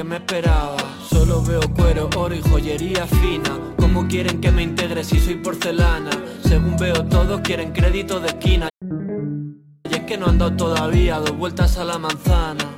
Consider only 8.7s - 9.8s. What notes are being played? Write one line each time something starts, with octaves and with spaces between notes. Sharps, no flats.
F#3
D#3
G3
G#3
D3